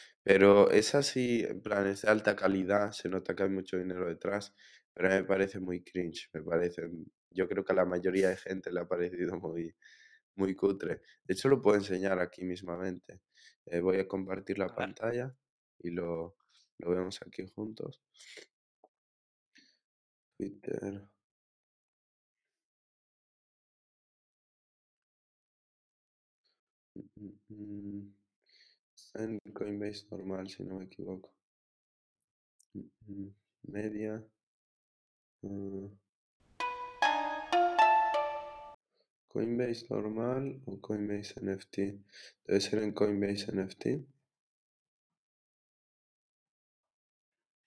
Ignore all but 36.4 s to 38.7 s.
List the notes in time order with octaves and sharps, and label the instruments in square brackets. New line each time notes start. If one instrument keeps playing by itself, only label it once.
[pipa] B4
D4 D#4 G#5
F4
E5 A5
D5